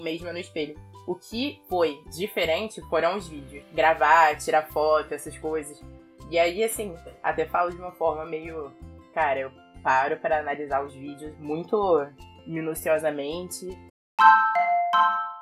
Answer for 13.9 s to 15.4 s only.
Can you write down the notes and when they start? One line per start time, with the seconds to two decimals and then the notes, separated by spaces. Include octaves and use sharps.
14.19 A5 C6 E6 G6
14.55 F5
14.93 A5 C6 E6 G6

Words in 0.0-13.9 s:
mesma no espelho. O que foi diferente foram os vídeos. Gravar, tirar foto, essas coisas. E aí, assim, até falo de uma forma meio. Cara, eu paro pra analisar os vídeos muito minuciosamente.